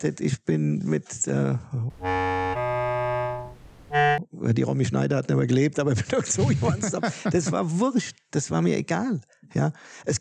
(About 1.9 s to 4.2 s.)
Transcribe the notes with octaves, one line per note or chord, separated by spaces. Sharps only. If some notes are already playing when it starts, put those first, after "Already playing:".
F#2
B2
D3